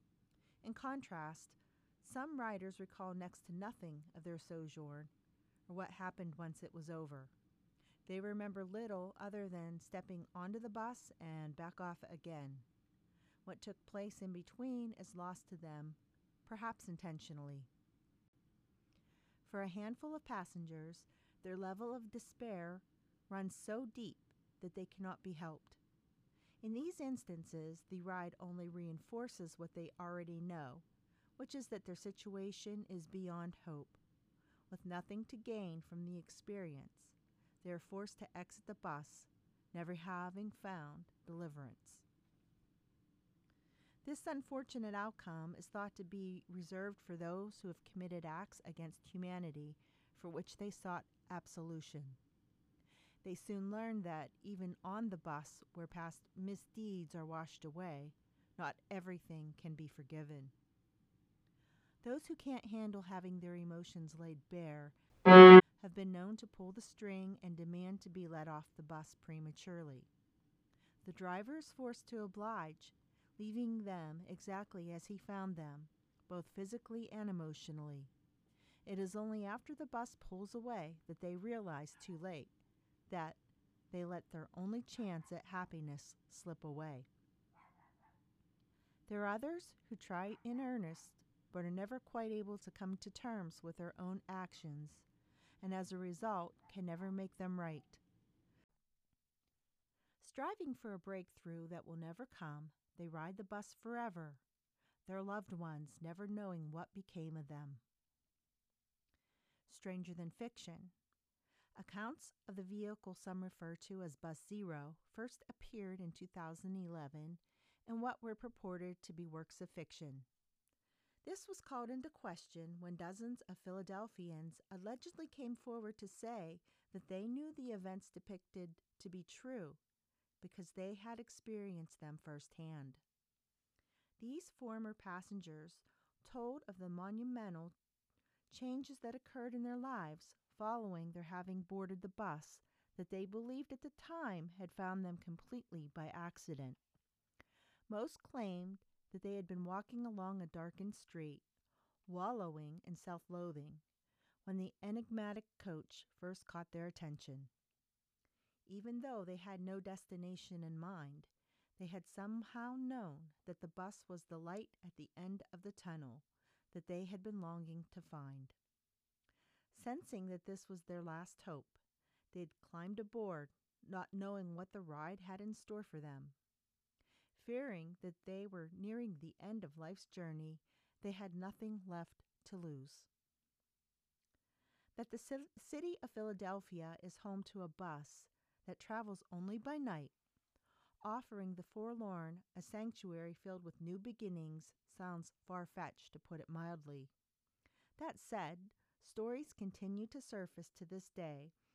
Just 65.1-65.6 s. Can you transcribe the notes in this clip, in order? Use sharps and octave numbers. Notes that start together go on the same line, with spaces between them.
F#3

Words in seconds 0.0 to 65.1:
In contrast, some writers recall next to nothing of their sojourn or what happened once it was over. They remember little other than stepping onto the bus and back off again. What took place in between is lost to them, perhaps intentionally. For a handful of passengers, their level of despair runs so deep that they cannot be helped. In these instances, the ride only reinforces what they already know, which is that their situation is beyond hope. With nothing to gain from the experience, they are forced to exit the bus, never having found deliverance. This unfortunate outcome is thought to be reserved for those who have committed acts against humanity for which they sought absolution. They soon learn that even on the bus where past misdeeds are washed away, not everything can be forgiven. Those who can't handle having their emotions laid bare